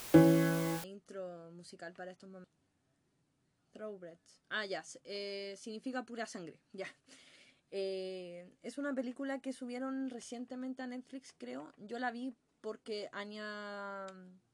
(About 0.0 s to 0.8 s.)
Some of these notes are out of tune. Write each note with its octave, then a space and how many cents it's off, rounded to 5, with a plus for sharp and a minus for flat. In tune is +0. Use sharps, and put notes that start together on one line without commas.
E3 +0 C#4 -10